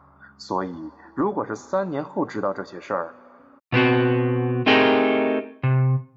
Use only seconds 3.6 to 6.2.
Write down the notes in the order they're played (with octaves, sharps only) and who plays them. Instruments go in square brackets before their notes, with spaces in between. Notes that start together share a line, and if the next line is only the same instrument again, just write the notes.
[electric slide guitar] B2 B3 C4 F#4
A3 C4 D#4 G4 G#4 A#4
C3